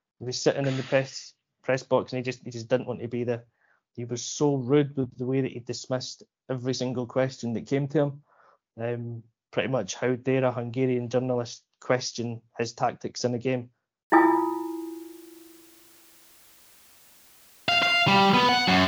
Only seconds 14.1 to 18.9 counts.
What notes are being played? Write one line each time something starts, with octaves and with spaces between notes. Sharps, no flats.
E4 F4 G#5 D#6
F5
F5
G3
B3
F#5
F#2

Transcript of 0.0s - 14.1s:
He was sitting in the press press box and he just he just didn't want to be there. He was so rude with the way that he dismissed every single question that came to him. Um, pretty much how dare a Hungarian journalist question his tactics in a game.